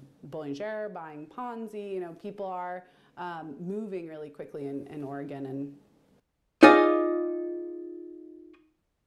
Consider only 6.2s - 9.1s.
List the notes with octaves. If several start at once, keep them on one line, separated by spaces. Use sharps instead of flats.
D#4 F4 G#4 D5 D#5 F5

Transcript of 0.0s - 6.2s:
Bollinger buying Ponzi, you know, people are um, moving really quickly in, in Oregon, and